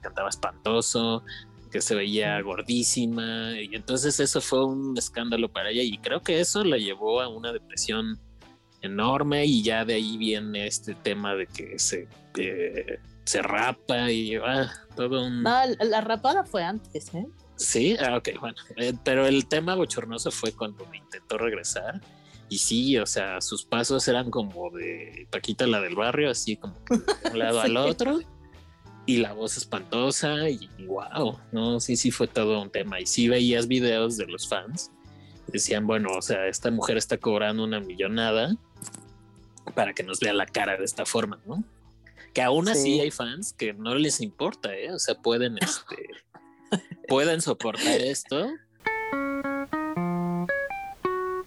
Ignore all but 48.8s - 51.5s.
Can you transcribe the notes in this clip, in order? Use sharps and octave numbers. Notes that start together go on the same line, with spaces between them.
A4
C#4
C#4
D#4
F3
C#5
G5
F#4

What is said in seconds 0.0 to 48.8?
cantaba espantoso, que se veía gordísima, y entonces eso fue un escándalo para ella, y creo que eso la llevó a una depresión enorme, y ya de ahí viene este tema de que se, eh, se rapa y ah, todo un. No, la rapada fue antes, ¿eh? Sí, ah, ok, bueno, eh, pero el tema bochornoso fue cuando intentó regresar y sí, o sea, sus pasos eran como de Paquita la del barrio, así como de un lado sí. al otro. Y la voz espantosa y wow, no, sí, sí fue todo un tema. Y sí veías videos de los fans. Decían, bueno, o sea, esta mujer está cobrando una millonada para que nos vea la cara de esta forma, ¿no? Que aún así sí. hay fans que no les importa, ¿eh? O sea, pueden, este, pueden soportar esto,